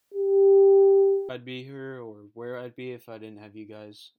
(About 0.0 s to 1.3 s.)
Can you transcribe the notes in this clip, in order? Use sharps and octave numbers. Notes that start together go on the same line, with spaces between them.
G4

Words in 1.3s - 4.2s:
I'd be here or where I'd be if I didn't have you guys